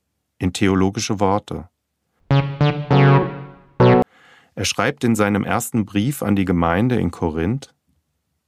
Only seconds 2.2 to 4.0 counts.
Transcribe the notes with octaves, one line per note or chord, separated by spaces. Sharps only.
C#3
D3
C#3 F#3 B3 F#4 A4
B2 F#3 B3 F#4 A4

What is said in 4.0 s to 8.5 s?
Er schreibt in seinem ersten Brief an die Gemeinde in Korinth,